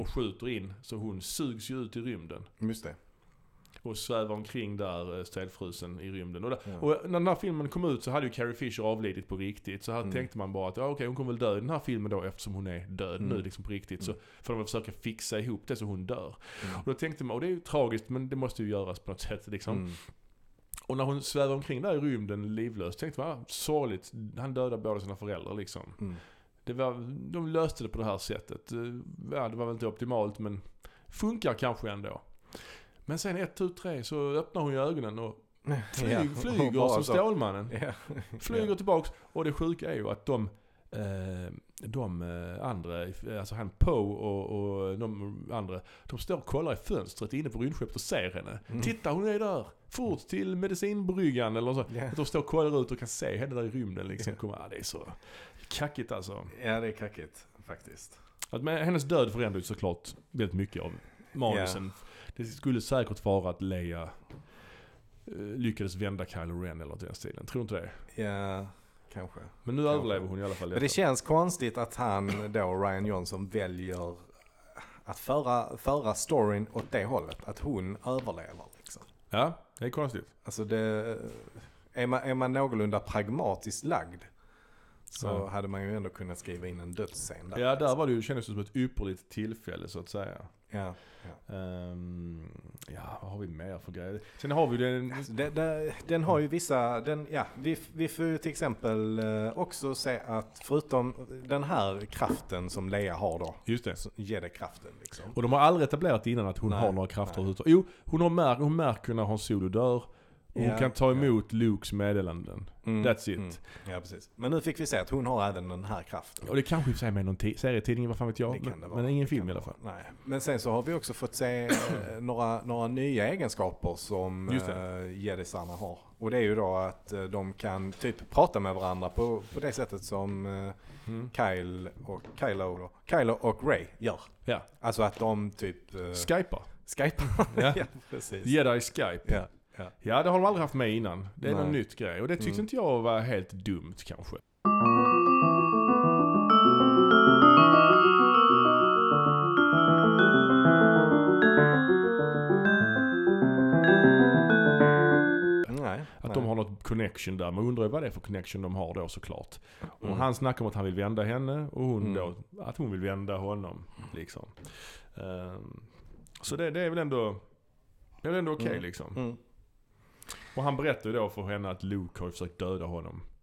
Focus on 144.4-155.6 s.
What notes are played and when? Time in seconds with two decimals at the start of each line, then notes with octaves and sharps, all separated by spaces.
144.65 G#3 D6
144.80 A#2
144.85 C#6
144.96 B3
145.05 D6
145.11 F3
145.26 C4 D6
145.42 E3
145.58 E4
145.72 A3
145.88 B3
146.03 E3
146.18 D4
146.34 G#3
146.50 A3 E6
146.65 B2
146.80 C4
146.96 F#3
147.11 A3 F6
147.27 C3
147.42 D4 D#6
147.57 E3 C#6
147.73 D#4 D6
147.88 F#3 D#6
148.03 F#3
148.14 D#6
148.19 B3
148.34 A#3 E6
148.49 B2
148.65 D#4
148.80 F#3
148.95 A#3
149.11 D3
149.26 D3
149.42 F3
149.57 D4 F6
149.73 E3 E6
149.88 E3
149.98 F6
150.03 A3
150.19 G3 F#6
150.34 C3
150.49 C4
150.65 E3
150.80 A3
150.96 D#3
151.11 D4
151.27 F#3
151.42 A3 G#6
151.57 D3
151.73 C4
151.88 F#3
152.03 A#3
152.19 D3
152.34 D3
152.50 G3
152.65 G#3 G6
152.80 A2
152.96 C4
153.12 F3
153.27 G3
153.42 C3
153.58 C4
153.73 E3
153.84 G#6
153.88 G3 G6
154.04 C3
154.19 B3
154.34 E3
154.49 A3 F#6
154.66 D3
154.80 D3
154.96 F3
155.11 D4
155.26 F3
155.42 F3